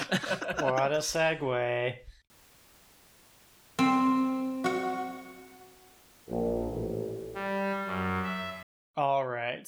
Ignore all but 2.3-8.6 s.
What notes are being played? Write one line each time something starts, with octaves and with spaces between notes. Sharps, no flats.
C4
F#4 F#5
A#1
A1
G3
F#2
E5